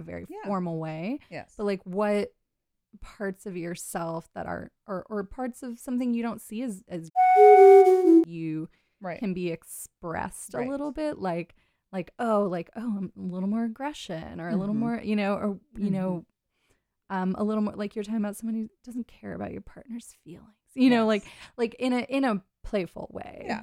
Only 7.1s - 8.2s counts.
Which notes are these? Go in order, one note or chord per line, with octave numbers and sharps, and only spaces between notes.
F#5
G#4
G4
F#4
E4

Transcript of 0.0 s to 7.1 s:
a very Yeah. formal way. Yes. But like what parts of yourself that are or or parts of something you don't see as as